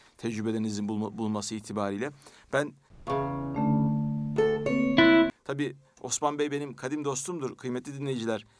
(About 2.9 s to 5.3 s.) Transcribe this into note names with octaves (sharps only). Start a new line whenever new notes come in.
E2 C#3 F5 C#6
D3 A3 D4
D2 A4
A#3 C4 B4 C#5
E4 C6 F#6 A6